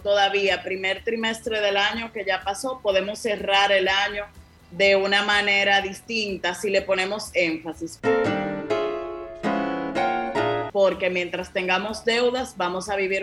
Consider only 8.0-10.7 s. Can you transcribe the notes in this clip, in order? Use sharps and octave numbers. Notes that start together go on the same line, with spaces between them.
A#3 C4 A4 A#4 D5
D#3 G3 D4
F4 G#4 C#5 E5
F3 G#3 B3 C#4 E4
A#3 F4 C#5 F#5 G5
A#2 D4 F4 G#4 E5 A#5